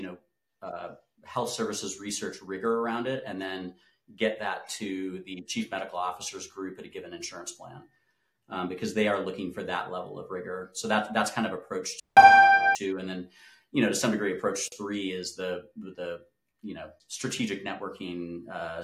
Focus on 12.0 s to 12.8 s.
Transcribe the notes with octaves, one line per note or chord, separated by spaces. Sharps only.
G5